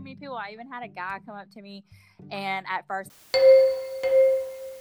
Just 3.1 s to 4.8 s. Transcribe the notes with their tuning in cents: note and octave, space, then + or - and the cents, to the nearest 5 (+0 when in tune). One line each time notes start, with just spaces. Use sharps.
C5 +20
C5 +20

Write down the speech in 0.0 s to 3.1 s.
many people. I even had a guy come up to me, and at first